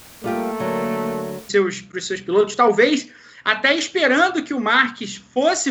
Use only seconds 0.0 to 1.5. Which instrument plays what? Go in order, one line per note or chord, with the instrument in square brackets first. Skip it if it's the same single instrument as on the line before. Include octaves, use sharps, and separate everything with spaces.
[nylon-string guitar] G3 F4 G4 [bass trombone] A3 [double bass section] A#3
[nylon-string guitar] D3 F#3